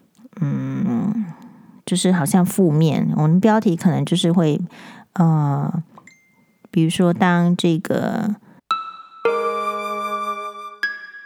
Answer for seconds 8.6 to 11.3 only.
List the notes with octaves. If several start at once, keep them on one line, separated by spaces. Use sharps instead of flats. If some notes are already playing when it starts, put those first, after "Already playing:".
E6
G#3 A#4 D6
G#6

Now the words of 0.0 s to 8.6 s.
嗯，就是好像负面。我们标题可能就是会呃，比如说当这个。